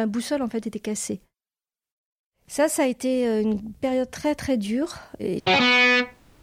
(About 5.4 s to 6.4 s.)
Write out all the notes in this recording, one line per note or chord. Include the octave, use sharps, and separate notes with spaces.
F#3
C#4
B3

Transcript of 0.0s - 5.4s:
ma boussole en fait était cassée. Ça, ça a été euh, une période très très dure et